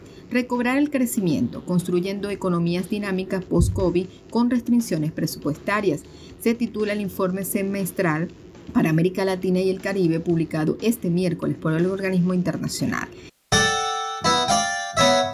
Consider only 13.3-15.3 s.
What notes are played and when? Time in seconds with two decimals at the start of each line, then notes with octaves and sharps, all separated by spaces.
13.52 A4 D5 F#5 G5
14.24 B3 E4
14.48 D5 F5 G5
14.97 B3 C#5 E5